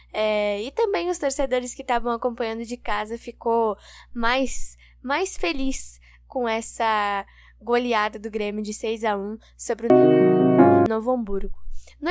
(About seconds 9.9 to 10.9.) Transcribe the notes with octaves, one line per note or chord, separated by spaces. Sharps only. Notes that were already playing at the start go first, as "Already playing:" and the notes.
Already playing: C3 D#4 F#4
D#3
F#3
C3
G#2 C#4 F4